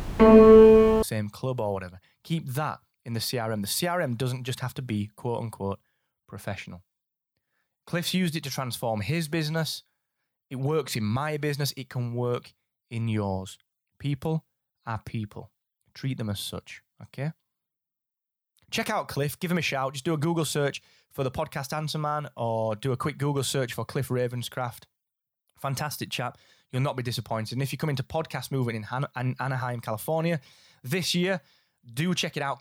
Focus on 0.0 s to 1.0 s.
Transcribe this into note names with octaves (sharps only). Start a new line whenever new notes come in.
A3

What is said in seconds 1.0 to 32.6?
same club or whatever, keep that in the CRM. The CRM doesn't just have to be quote unquote professional. Cliff's used it to transform his business. It works in my business. It can work in yours. People are people. Treat them as such. Okay. Check out Cliff. Give him a shout. Just do a Google search for the podcast Answer Man or do a quick Google search for Cliff Ravenscraft. Fantastic chap. You'll not be disappointed. And if you come into podcast movement in Han- Anaheim, California this year, do check it out.